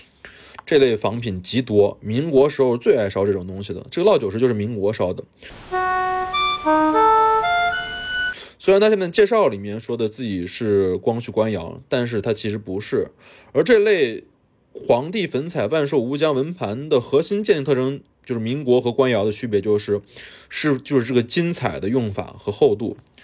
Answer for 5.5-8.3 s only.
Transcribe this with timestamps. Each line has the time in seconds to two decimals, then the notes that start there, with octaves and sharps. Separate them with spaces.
5.72 F#4
6.33 D6
6.66 D#4
6.94 A4
7.43 F5
7.72 F#6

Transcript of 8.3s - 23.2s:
虽然他下面介绍里面说的自己是光绪官窑，但是它其实不是。而这类皇帝粉彩万寿无疆文盘的核心鉴定特征，就是民国和官窑的区别，就是是就是这个金彩的用法和厚度。